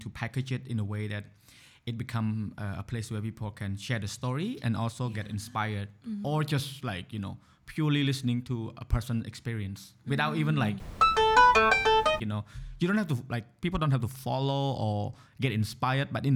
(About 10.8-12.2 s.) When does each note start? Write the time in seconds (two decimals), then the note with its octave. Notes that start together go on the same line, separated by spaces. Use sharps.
11.01 E6
11.17 A4
11.37 B4
11.55 A3
11.71 G5
11.85 A4
12.06 D#5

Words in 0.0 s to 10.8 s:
to package it in a way that it become uh, a place where people can share the story and also get inspired mm-hmm. or just like you know purely listening to a person's experience without even like mm-hmm.